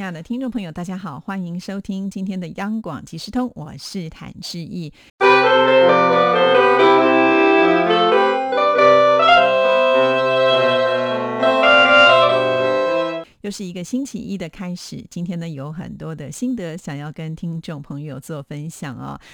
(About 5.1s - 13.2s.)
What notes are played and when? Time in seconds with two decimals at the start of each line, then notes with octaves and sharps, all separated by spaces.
5.21 C3 G4 B4
5.44 A4 C5
5.51 C3
5.66 A4 C5
5.80 F3
5.88 B4 D5
6.10 B3 B4 D5
6.32 A4 C5
6.39 C3
6.53 G4 B4
6.69 C3
6.76 E4 G4
6.98 C4 E4 G4
7.28 G2
7.58 F3
7.86 A3 F4 A4
8.08 G4 B4
8.16 C4
8.45 G2
8.52 B4 D5
8.75 C3 B4 D5
9.04 C3
9.20 E5
9.27 F5
9.33 G3 C5 E5
9.64 B3
9.93 C3
10.22 C3
10.52 B2
10.82 B2
11.11 A3
11.39 C4 C5 E5
11.61 D5 F5
11.69 B2
11.84 D5 F5
11.99 B2
12.06 C5 E5
12.20 D5
12.28 G2 C5 E5
12.58 G2
12.87 E3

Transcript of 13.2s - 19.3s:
又是一个星期一的开始，今天呢有很多的心得想要跟听众朋友做分享啊。